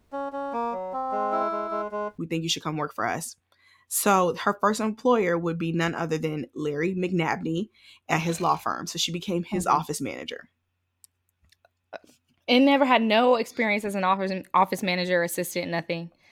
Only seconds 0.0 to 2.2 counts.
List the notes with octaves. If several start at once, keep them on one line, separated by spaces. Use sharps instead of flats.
C#4
C#4
A#3
F#3
C4
G#3
E4
G#3
G#3
G#3